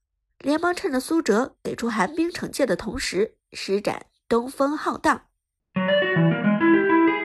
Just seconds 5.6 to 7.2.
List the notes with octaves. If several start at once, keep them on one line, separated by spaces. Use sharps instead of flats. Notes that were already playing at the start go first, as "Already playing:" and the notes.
F#3
D5
F#4
E3
A#3
G#3
E4
G4
E4
G#4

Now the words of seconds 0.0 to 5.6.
连忙趁着苏哲给出寒冰惩戒的同时，施展东风浩荡，